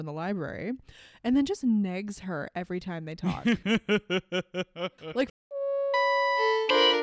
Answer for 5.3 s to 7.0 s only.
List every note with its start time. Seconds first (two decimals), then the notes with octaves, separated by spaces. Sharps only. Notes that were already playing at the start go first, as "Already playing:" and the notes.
5.52 C#5
5.94 B5
6.37 A4
6.70 D4 F4 A#4 C5 B5